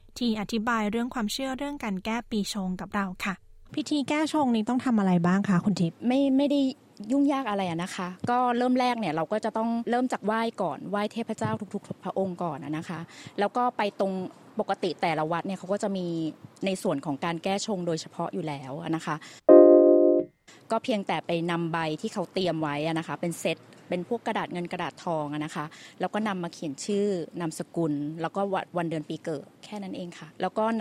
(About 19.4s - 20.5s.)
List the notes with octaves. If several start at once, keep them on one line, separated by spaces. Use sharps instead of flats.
D4 F4 G4 C5 D#5